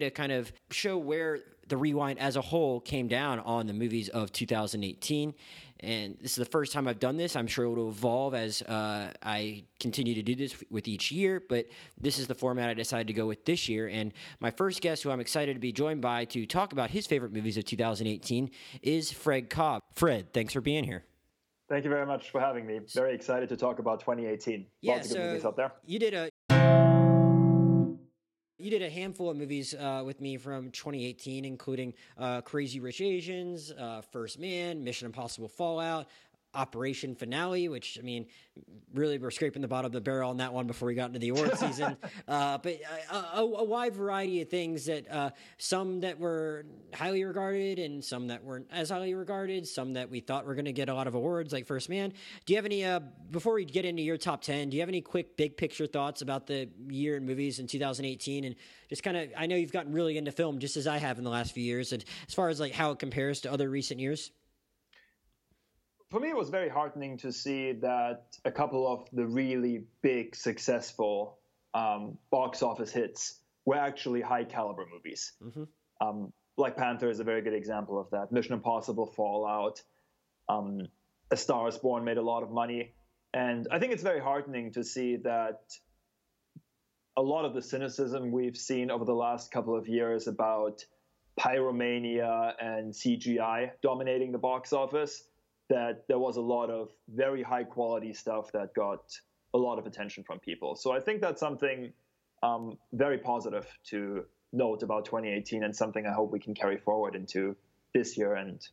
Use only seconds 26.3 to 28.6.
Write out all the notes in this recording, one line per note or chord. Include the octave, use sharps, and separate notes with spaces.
C3 E3 F#3 C4